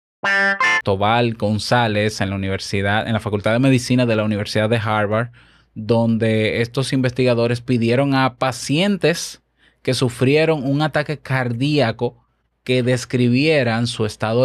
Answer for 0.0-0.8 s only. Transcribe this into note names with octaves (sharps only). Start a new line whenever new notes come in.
G3
A4 C5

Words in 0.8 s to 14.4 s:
Tobal González en la universidad, en la Facultad de Medicina de la Universidad de Harvard, donde estos investigadores pidieron a pacientes que sufrieron un ataque cardíaco que describieran su estado